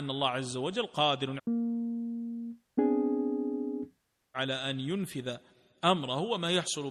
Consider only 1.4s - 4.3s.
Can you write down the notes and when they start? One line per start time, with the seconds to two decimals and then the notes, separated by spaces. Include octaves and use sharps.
1.47 A#3
2.77 B3 C4 D4 G#4